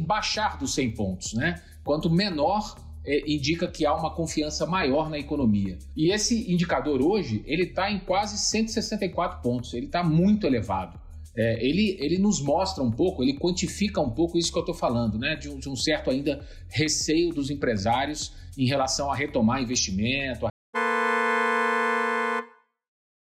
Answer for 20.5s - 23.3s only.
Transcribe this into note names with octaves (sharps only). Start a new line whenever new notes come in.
A#3 A4 B4 C6